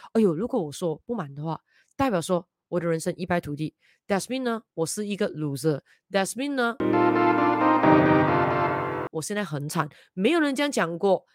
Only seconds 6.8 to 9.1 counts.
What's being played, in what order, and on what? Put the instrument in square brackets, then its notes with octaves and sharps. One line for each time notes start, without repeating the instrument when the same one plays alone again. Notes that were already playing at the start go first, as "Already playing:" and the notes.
Already playing: [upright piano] A#2 G3 C4 D#4 A#4
[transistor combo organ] F4 A4
F4 A4
D4 F4
C4 D#4
[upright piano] G1 F2 C3 D#3 [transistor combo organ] D#4 G4
[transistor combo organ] D#4 G4
F4 A4
F4 A4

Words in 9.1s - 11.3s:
我现在很惨，没有人这样讲过。